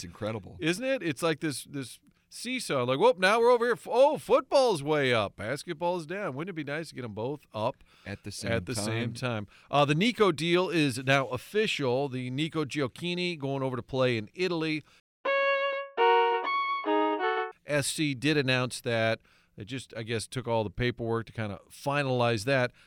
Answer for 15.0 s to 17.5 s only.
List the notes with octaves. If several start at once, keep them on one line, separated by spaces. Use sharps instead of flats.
C#5
F#4 A#4
C#6
D#4 G#4
F#4 A4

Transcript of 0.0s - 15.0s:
It's incredible. isn't it? It's like this this seesaw. Like, whoop, now we're over here. Oh, football's way up, basketball's down. Wouldn't it be nice to get them both up At the same at the time. same time? Uh, the Nico deal is now official. The Nico Gioacchini going over to play in Italy.